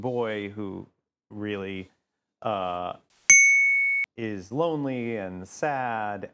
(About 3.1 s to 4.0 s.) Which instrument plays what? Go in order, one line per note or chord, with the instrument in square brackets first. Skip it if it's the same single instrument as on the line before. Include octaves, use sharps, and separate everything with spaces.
[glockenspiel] C#7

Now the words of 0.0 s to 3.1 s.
boy who really uh,